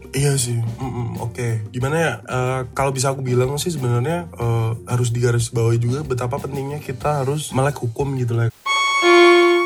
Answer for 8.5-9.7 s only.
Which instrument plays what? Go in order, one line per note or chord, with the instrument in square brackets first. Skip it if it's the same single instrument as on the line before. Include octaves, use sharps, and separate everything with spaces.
[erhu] C#6
[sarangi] F4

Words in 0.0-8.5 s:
Iya sih, Mm-mm, oke. Gimana ya? eh, kalau bisa aku bilang sih sebenarnya eh, harus digarisbawahi juga betapa pentingnya kita harus melek hukum gitu lah.